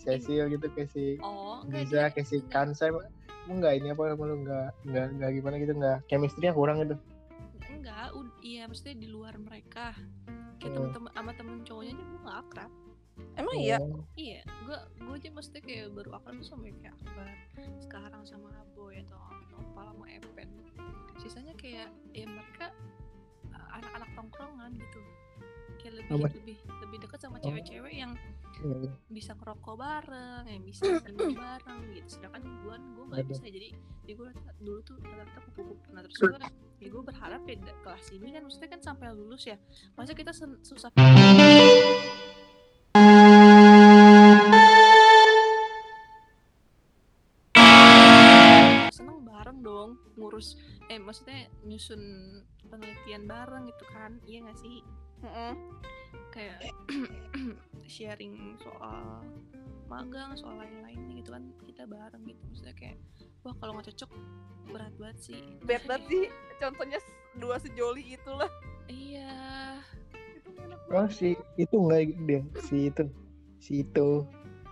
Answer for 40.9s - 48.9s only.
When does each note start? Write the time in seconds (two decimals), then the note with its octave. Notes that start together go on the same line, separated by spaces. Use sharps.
40.98 C3
41.16 G3
41.38 D4
41.59 B4
42.95 G#3
44.52 A4
47.57 A#3 C#4 E4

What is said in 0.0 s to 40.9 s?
Cecil gitu kayak si oh Giza kayak si. Kansai emang nggak ini apa nama lu nggak nggak nggak gimana gitu nggak chemistry-nya kurang gitu? Enggak iya maksudnya di luar mereka. Kayak Hmm. temen-temen sama temen cowoknya aja gue gak akrab emang iya. Oh, iya gue gue aja maksudnya kayak baru akrab tuh sama kayak Akbar sekarang sama Aboy atau Nopal sama Epen sisanya kayak ya mereka uh, anak-anak tongkrongan gitu kayak lebih Sama- lebih lebih dekat sama Oh. cewek-cewek yang iya, iya. bisa ngerokok bareng, yang bisa minum bareng gitu. Sedangkan gue gue nggak bisa jadi, jadi gue dulu tuh rata-rata kupu-kupu. Nah terus gue ya gue berharap ya kelas ini kan maksudnya kan sampai lulus ya, masa kita sen- susah